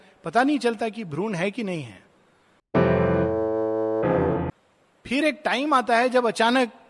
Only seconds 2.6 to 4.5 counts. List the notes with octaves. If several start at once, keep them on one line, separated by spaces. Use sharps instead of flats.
F2 A2 C3 E3 G3 C4
F1 E2 G#2 C#3 F3
G2
A2